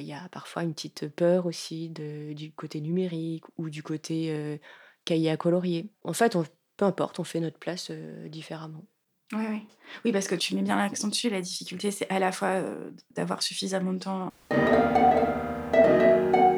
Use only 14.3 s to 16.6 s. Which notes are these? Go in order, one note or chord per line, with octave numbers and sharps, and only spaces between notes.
F1 D#2 D#3 G3 B3 D#5
E5
F5
F#5
E5
F5
E5
F#2 D#3 F#3 A#3 D#5
E5
F#5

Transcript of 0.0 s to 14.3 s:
y a parfois une petite peur aussi du côté numérique ou du côté cahier à colorier. En fait, on, peu importe, on fait notre place euh, différemment. Ouais, ouais. Oui, parce que tu mets bien l'accent dessus. La difficulté, c'est à la fois euh, d'avoir suffisamment de temps